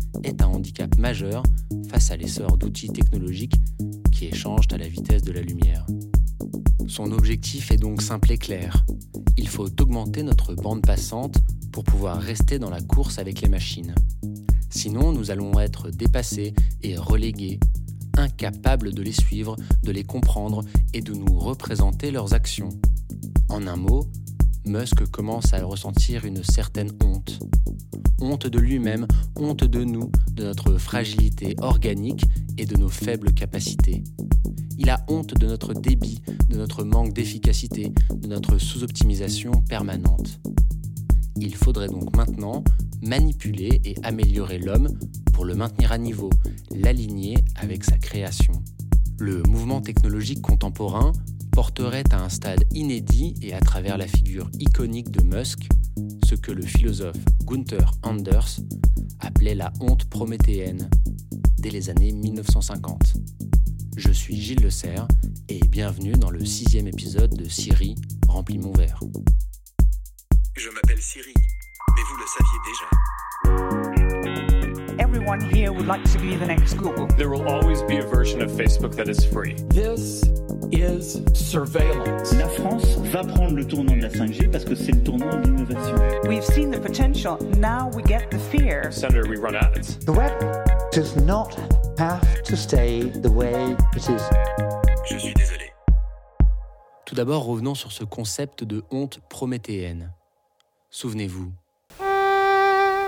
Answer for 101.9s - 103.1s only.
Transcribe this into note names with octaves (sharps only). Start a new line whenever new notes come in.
G4